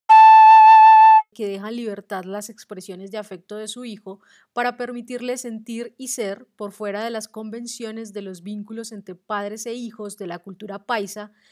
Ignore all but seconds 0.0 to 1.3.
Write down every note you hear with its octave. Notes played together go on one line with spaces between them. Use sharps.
A5